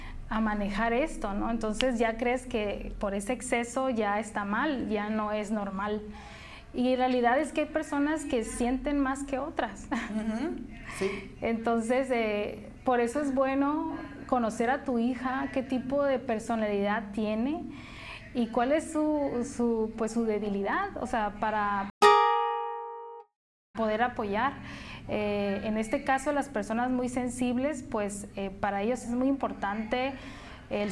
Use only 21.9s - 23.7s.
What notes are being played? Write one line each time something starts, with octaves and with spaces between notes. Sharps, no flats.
G#4 A#4 D6